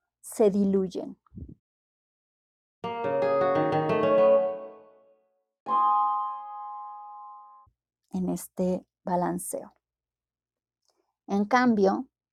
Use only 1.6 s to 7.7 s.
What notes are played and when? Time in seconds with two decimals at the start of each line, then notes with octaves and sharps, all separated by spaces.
2.84 A#3
3.04 C#3
3.22 G#4
3.41 F#4
3.55 D#3
3.72 D#3
3.89 A3
4.03 C#4
4.18 B3
5.66 G#5 C6 D#6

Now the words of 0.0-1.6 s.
se diluyen